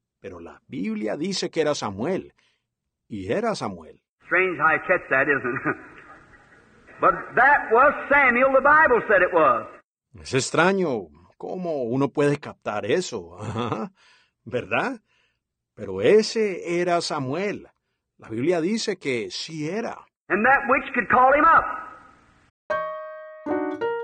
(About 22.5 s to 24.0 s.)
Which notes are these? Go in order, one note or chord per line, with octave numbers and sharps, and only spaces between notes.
D#5 C#6 G6
D4 D#4 F#4
A#4